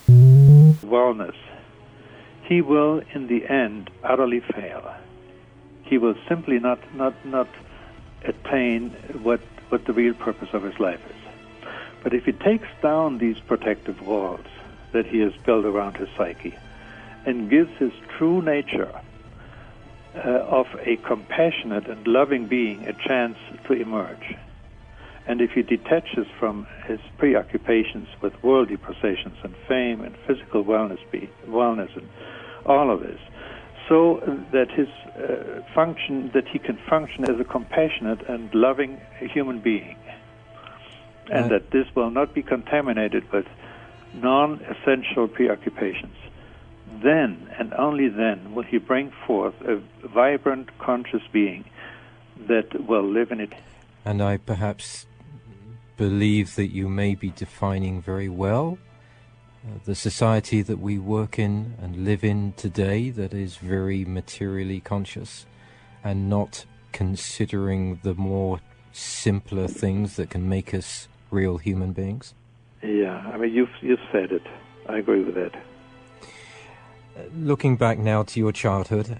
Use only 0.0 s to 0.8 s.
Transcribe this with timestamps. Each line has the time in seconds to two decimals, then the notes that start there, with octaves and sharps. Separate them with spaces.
0.09 B2
0.22 C3
0.35 C#3
0.48 D3
0.61 D#3